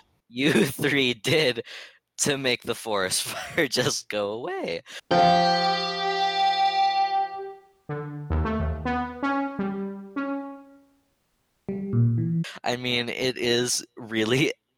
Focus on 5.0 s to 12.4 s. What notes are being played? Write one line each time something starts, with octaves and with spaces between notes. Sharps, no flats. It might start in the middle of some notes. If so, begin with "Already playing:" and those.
F3 G4
D3
D#2
A3
D#2
B3
C#4
G3
C#4
G3
A#2
E3